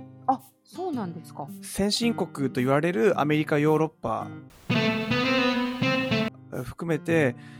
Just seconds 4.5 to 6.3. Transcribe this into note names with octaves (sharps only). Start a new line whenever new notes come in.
B3
A3
B3
C4
B3
C4
A3